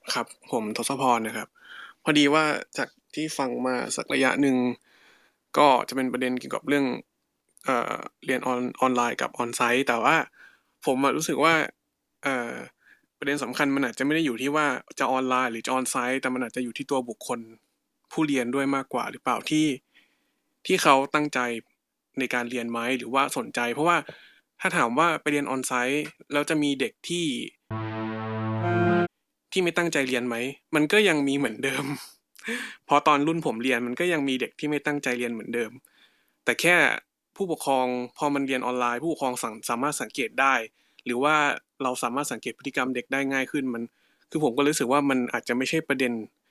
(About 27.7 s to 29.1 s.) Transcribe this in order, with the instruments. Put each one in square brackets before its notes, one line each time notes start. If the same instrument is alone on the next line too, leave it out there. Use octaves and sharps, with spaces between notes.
[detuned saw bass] A2
[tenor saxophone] F3
[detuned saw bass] G#3